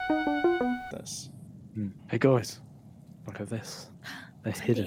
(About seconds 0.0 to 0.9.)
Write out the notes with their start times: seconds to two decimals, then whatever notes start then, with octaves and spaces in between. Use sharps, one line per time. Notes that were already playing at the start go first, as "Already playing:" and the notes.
Already playing: F#5
0.10 D#4
0.27 D4
0.44 F4
0.61 B3